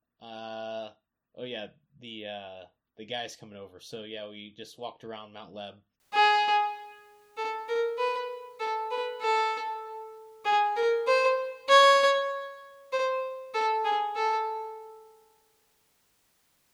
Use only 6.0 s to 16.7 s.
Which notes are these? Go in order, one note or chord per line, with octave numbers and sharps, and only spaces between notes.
G#4
A4
A#4
B4
A4
B4
A4
G#4
A#4
C5
C#5
C5
A4
G#4
A4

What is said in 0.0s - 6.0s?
Uh, oh yeah, the uh, the guys coming over. So yeah, we just walked around Mount Leb,